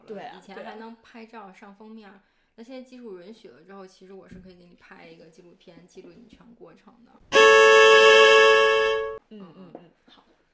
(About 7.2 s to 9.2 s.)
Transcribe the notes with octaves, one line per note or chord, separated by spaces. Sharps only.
A4 C#5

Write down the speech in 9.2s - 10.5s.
嗯嗯嗯，好，